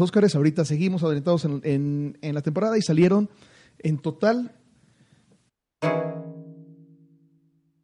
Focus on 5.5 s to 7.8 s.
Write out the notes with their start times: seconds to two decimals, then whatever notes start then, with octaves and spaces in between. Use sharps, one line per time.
5.82 D#3 E3 C#4 E4 F#4 G#4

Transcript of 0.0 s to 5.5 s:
Óscares. Ahorita seguimos adelantados en, la temporada y salieron en total,